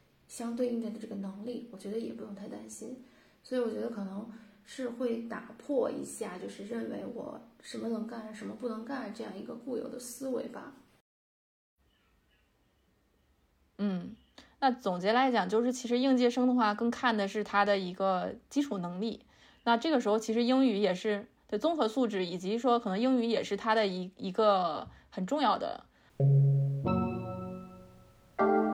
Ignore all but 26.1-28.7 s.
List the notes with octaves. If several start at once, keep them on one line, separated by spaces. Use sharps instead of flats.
C#3
F#2 A#2 F#3 E6
A3 D#4 G4 F5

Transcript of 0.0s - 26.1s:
相对应的这个能力，我觉得也不用太担心。所以我觉得可能是会打破一下，就是认为我什么能干，什么不能干这样一个固有的思维吧。嗯，那总结来讲，就是其实应届生的话，更看的是他的一个基础能力。那这个时候，其实英语也是的综合素质，以及说可能英语也是他的一一个很重要的